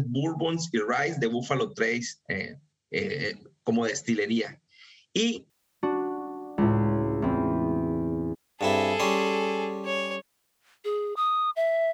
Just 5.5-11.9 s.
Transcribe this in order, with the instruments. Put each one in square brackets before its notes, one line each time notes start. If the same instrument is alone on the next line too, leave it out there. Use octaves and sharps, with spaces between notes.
[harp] D4 F#4
C#2 A2
E2 C4
[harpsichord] G2 C4 E4 [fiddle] G#4 A4
[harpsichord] G3 C#4 C6
[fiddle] C#5
[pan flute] G#4
D#6
E5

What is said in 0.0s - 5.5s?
bourbons y rye de Buffalo Trace como destilería y